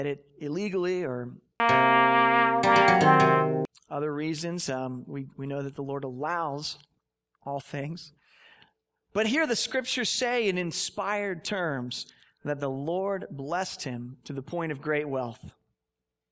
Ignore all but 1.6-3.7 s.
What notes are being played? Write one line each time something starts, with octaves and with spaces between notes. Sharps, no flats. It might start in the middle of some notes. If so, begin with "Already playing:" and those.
Already playing: A#3
C3
G3 A#3
G3
F#3
D#3 C4
C3